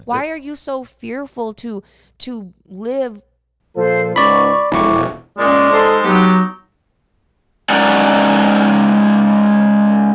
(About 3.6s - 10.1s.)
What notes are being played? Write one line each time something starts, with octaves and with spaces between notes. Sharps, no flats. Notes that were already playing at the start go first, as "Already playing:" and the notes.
A#2 F3 A4 C5
C#2 G#2 C#4 D5 B5 C#6
E1 F2 E4 C#6 D6
A#2 G#3 C#4 D5
G3 D#4 A4 C5
F#3 B3 D#4 G4
G#3 C#4 D#4 A#4 D5 F#5